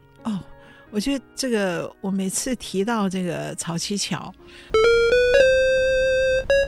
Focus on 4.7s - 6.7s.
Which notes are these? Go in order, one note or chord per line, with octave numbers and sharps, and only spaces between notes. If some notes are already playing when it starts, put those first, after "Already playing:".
A4
A#4
B4
C#5
C5
C#5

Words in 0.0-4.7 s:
哦，我觉得这个我每次提到这个曹七桥，